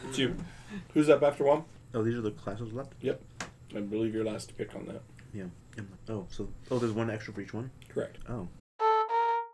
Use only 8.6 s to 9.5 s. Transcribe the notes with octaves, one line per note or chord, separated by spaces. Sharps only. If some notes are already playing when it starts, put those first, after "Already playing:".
A4
A#4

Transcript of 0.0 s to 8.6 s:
It's you. Who's up after one? Oh, these are the classes left. Yep. I believe you're last to pick on that. Yeah. Oh, so oh, there's one extra for each one. Correct. Oh,